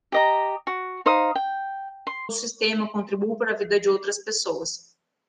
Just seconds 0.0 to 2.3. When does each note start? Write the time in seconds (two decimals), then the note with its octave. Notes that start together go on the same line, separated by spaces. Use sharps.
0.12 G4 D#5 A#5
0.67 F#4
1.06 D#4 C5 F5 D#6
1.35 G5
2.07 C6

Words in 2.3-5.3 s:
o sistema, contribuo para a vida de outras pessoas.